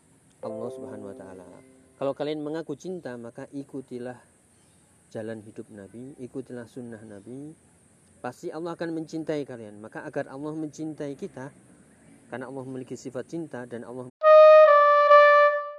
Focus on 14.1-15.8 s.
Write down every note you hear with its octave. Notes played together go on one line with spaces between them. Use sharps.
D#5
D5
D5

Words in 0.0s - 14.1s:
Allah Subhanahu wa taala. Kalau kalian mengaku cinta, maka ikutilah jalan hidup Nabi, ikutilah sunnah Nabi, pasti Allah akan mencintai kalian. Maka agar Allah mencintai kita, karena Allah memiliki sifat cinta dan Allah